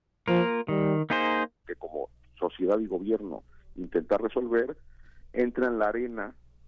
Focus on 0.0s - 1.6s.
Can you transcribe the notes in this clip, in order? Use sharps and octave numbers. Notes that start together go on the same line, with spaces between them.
F3 A#3 F4 A#4
D#3 G3
A#3 D#4 G#4 C5